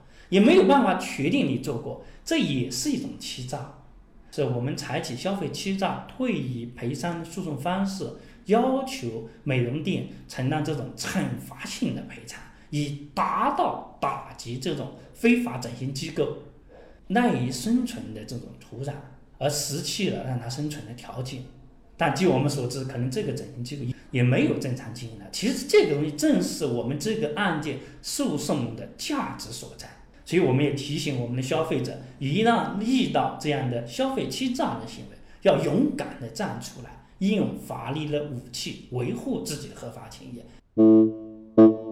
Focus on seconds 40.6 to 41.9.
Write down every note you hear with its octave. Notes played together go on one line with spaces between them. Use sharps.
A2
A2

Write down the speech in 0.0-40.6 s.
也没有办法确定你做过，这也是一种欺诈。是我们采取消费欺诈退一赔三的诉讼方式，要求美容店承担这种惩罚性的赔偿。以达到打击这种非法整形机构赖以生存的这种土壤，而失去了让它生存的条件。但据我们所知，可能这个整形机构也没有正常经营了。其实这个东西正是我们这个案件诉讼的价值所在。所以我们也提醒我们的消费者，一旦遇到这样的消费欺诈的行为，要勇敢地站出来，应用法律的武器维护自己的合法权益。